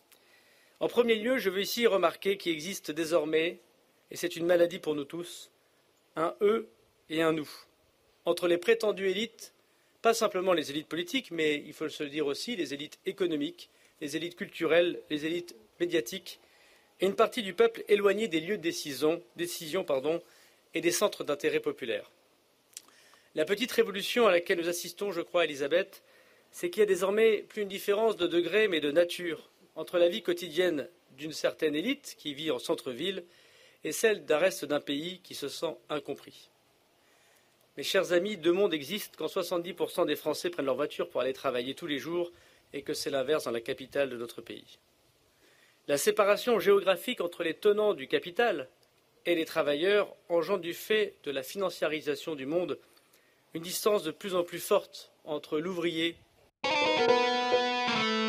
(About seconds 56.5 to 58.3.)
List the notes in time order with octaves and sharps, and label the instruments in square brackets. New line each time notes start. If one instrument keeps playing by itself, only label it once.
[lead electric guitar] C#4 [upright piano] C5
[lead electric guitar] D#4
D4
[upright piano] C5
[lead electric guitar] D#4 [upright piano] B4
[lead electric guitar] B3 [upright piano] A#4
[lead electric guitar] B3 [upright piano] B4
[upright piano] B4
[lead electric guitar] A#3
A3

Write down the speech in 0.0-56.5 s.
En premier lieu, je veux ici remarquer qu'il existe désormais, et c'est une maladie pour nous tous, un eux et un nous. Entre les prétendues élites, pas simplement les élites politiques, mais il faut se le dire aussi, les élites économiques, les élites culturelles, les élites médiatiques, et une partie du peuple éloignée des lieux de décision, et des centres d'intérêt populaire. La petite révolution à laquelle nous assistons, je crois, Elisabeth, c'est qu'il y a désormais plus une différence de degré, mais de nature, entre la vie quotidienne d'une certaine élite qui vit en centre-ville et celle d'un reste d'un pays qui se sent incompris. Mes chers amis, deux mondes existent quand 70% des Français prennent leur voiture pour aller travailler tous les jours et que c'est l'inverse dans la capitale de notre pays. La séparation géographique entre les tenants du capital et les travailleurs engendre du fait de la financiarisation du monde une distance de plus en plus forte entre l'ouvrier